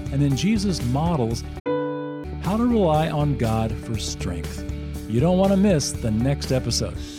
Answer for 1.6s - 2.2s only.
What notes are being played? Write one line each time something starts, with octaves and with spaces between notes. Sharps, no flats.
D3 B4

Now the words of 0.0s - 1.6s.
and then Jesus models